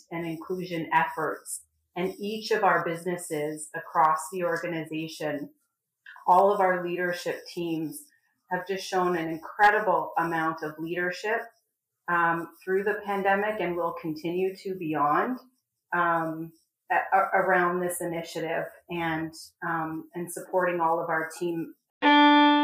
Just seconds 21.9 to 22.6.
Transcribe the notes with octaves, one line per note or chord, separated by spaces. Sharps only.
D4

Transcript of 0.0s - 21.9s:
and inclusion efforts. And each of our businesses across the organization, all of our leadership teams have just shown an incredible amount of leadership um, through the pandemic and will continue to beyond um, around this initiative and um, and supporting all of our team